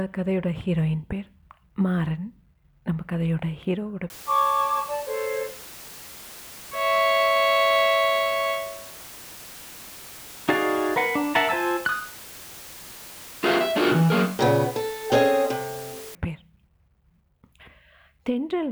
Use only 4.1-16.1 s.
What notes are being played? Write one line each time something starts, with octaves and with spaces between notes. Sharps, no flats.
C#5 A5 C#6 D6
D5 A5
A4 C5 C#5
C#5 E5
D#4 F#4 G#4 D5 F5
A#4 B4 F#5
D4
A#4 E5 F#5 A5 A#5
F4 C5 G#5 A5 E6
D#6 F#6
F4 G4 G#4 B4 E5 F5
E5
D4 D#4 F4 F#4 G#4 A#4
B2 E3
F#3 A#3 G#4 A#4
A#2 C#3 B3
A4
C4 C#4 G#4 B4 D#5
C3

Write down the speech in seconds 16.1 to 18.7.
பேர் தென்றல்